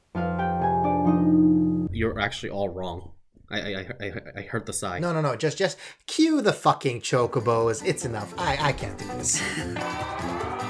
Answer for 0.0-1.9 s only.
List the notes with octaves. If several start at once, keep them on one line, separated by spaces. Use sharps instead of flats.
F2 F4 F5
G4 G5
C3 G#4 G#5
D4 D5
F3 D#4 D#5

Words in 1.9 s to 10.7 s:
You're actually all wrong. I I, I, I heard the sigh. No, no, no, just just cue the fucking chocobos. It's enough. I I can't do this.